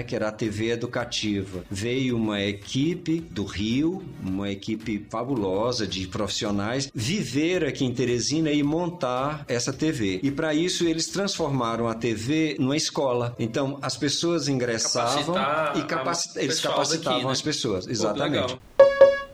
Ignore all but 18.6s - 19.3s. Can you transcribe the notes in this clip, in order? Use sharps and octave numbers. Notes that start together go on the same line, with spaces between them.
C#5
C#5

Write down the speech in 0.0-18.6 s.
que era a TV educativa. Veio uma equipe do Rio, uma equipe fabulosa de profissionais, viver aqui em Teresina e montar essa TV. E para isso eles transformaram a TV numa escola. Então as pessoas ingressavam Capacitar e eles capacitavam daqui, né? as pessoas. Exatamente.